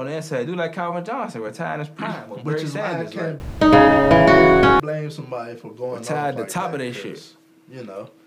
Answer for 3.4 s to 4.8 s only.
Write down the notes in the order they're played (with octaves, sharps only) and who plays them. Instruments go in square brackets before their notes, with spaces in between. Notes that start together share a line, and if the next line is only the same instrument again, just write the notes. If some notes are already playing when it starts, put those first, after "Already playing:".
[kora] D#4
C#3
E3
F#4
C#4